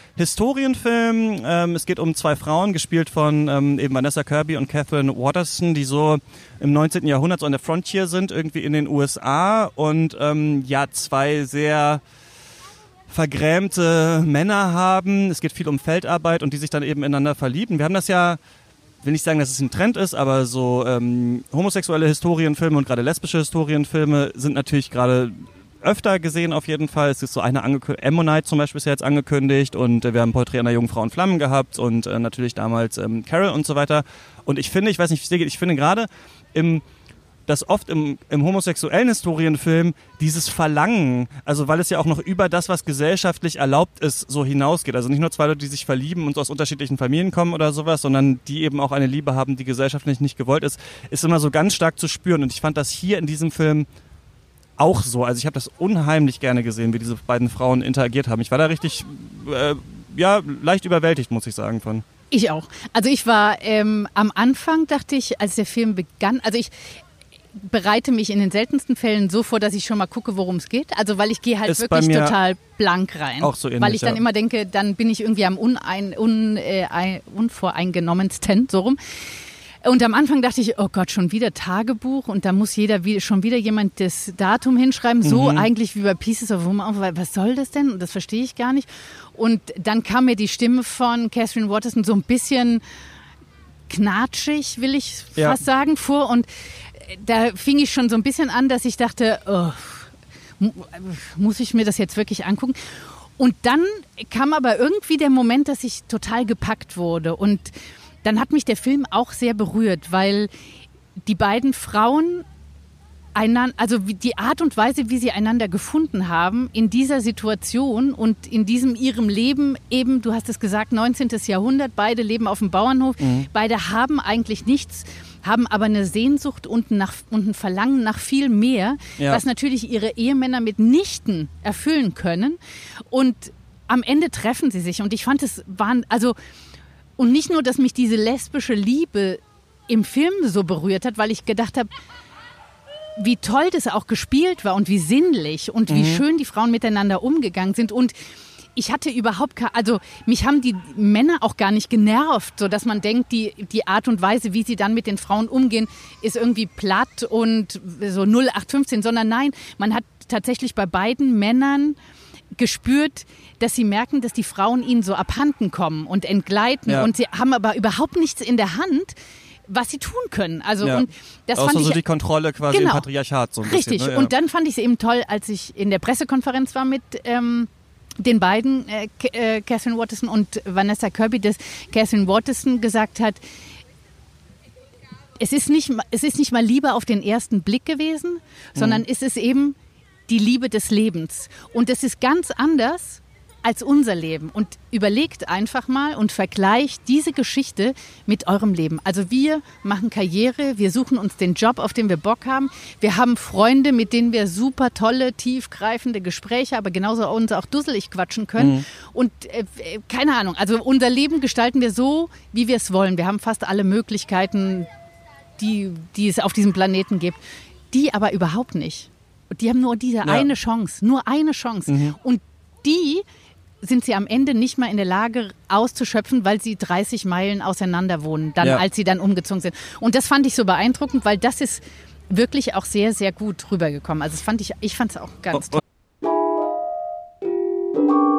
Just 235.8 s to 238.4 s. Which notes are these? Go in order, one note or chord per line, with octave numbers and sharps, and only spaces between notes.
D#4 F4 G#4 E5 G#5 B5
D#5 F5
F4 G4
C#4 D4 G#4 A#4 B4
G5 C#6 D6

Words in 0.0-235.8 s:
Historienfilm. Ähm, es geht um zwei Frauen, gespielt von ähm, eben Vanessa Kirby und Catherine Watterson, die so im 19. Jahrhundert so an der Frontier sind, irgendwie in den USA. Und ähm, ja, zwei sehr vergrämte Männer haben. Es geht viel um Feldarbeit und die sich dann eben ineinander verlieben. Wir haben das ja will nicht sagen, dass es ein Trend ist, aber so ähm, homosexuelle Historienfilme und gerade lesbische Historienfilme sind natürlich gerade öfter gesehen auf jeden Fall. Es ist so eine angekündigt, Ammonite zum Beispiel ist ja jetzt angekündigt und äh, wir haben Porträt einer jungen Frau in Flammen gehabt und äh, natürlich damals ähm, Carol und so weiter. Und ich finde, ich weiß nicht, wie es dir geht, ich finde gerade im dass oft im, im homosexuellen Historienfilm dieses Verlangen, also weil es ja auch noch über das, was gesellschaftlich erlaubt ist, so hinausgeht. Also nicht nur zwei Leute, die sich verlieben und aus unterschiedlichen Familien kommen oder sowas, sondern die eben auch eine Liebe haben, die gesellschaftlich nicht gewollt ist, ist immer so ganz stark zu spüren. Und ich fand das hier in diesem Film auch so. Also ich habe das unheimlich gerne gesehen, wie diese beiden Frauen interagiert haben. Ich war da richtig äh, ja, leicht überwältigt, muss ich sagen, von. Ich auch. Also ich war ähm, am Anfang, dachte ich, als der Film begann, also ich bereite mich in den seltensten Fällen so vor, dass ich schon mal gucke, worum es geht. Also weil ich gehe halt Ist wirklich total blank rein. auch so ähnlich, weil ich dann ja. immer denke, dann bin ich irgendwie am unein, un, äh, ein- unvoreingenommensten, so rum. Und am Anfang dachte ich, oh Gott, schon wieder Tagebuch und da muss jeder wie, schon wieder jemand das Datum hinschreiben, so Mhm. eigentlich wie bei Pieces of Woman. Was soll das denn? Und das verstehe ich gar nicht. Und dann kam mir die Stimme von Catherine Watterson so ein bisschen knatschig, will ich Ja. fast sagen, vor. Und da fing ich schon so ein bisschen an, dass ich dachte, oh, mu- muss ich mir das jetzt wirklich angucken? Und dann kam aber irgendwie der Moment, dass ich total gepackt wurde. Und dann hat mich der Film auch sehr berührt, weil die beiden Frauen einander, also die Art und Weise, wie sie einander gefunden haben in dieser Situation und in diesem ihrem Leben eben, du hast es gesagt, 19. Jahrhundert, beide leben auf dem Bauernhof, beide haben eigentlich nichts, haben aber eine Sehnsucht und, nach, und ein Verlangen nach viel mehr, Ja. was natürlich ihre Ehemänner mitnichten erfüllen können. Und am Ende treffen sie sich und ich fand es waren, also und nicht nur, dass mich diese lesbische Liebe im Film so berührt hat, weil ich gedacht habe, wie toll das auch gespielt war und wie sinnlich und wie schön die Frauen miteinander umgegangen sind und ich hatte überhaupt keine, also mich haben die Männer auch gar nicht genervt, so dass man denkt, die, die Art und Weise, wie sie dann mit den Frauen umgehen, ist irgendwie platt und so 0815, sondern nein, man hat tatsächlich bei beiden Männern gespürt, dass sie merken, dass die Frauen ihnen so abhanden kommen und entgleiten Ja. und sie haben aber überhaupt nichts in der Hand, was sie tun können. Also Ja. und das Außer fand ich so die Kontrolle quasi Genau. im Patriarchat so ein Richtig. bisschen. Ne? Und dann fand ich es eben toll, als ich in der Pressekonferenz war mit ähm, den beiden, äh, äh, Catherine Watterson und Vanessa Kirby, dass Catherine Watterson gesagt hat, es ist nicht, es ist nicht mal Liebe auf den ersten Blick gewesen, sondern Mhm. es ist eben die Liebe des Lebens. Und das ist ganz anders als unser Leben. Und überlegt einfach mal und vergleicht diese Geschichte mit eurem Leben. Also wir machen Karriere, wir suchen uns den Job, auf den wir Bock haben. Wir haben Freunde, mit denen wir super tolle, tiefgreifende Gespräche, aber genauso uns auch dusselig quatschen können. Und äh, äh, keine Ahnung, also unser Leben gestalten wir so, wie wir es wollen. Wir haben fast alle Möglichkeiten, die, die es auf diesem Planeten gibt. Die aber überhaupt nicht. Und Die haben nur diese eine Chance, nur eine Chance. Und die sind sie am Ende nicht mal in der Lage auszuschöpfen, weil sie 30 Meilen auseinander wohnen, dann, Ja. als sie dann umgezogen sind. Und das fand ich so beeindruckend, weil das ist wirklich auch sehr, sehr gut rübergekommen. Also das fand ich, ich fand es auch ganz toll.